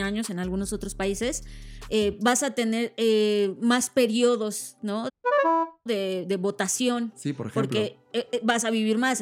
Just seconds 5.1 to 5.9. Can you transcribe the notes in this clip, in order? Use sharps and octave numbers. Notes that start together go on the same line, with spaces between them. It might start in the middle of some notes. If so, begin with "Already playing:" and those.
B4
D5
C#5
E4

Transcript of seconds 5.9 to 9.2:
de, de votación. Sí, por ejemplo. Porque eh, vas a vivir más.